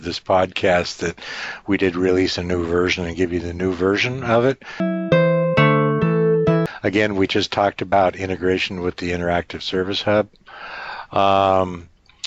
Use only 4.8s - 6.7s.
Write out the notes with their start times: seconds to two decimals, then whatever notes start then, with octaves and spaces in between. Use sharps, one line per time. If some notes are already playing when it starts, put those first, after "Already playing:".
Already playing: F#3 E4
5.12 E3 C5
5.57 D3 A3
6.01 E3 A4
6.47 E3 E4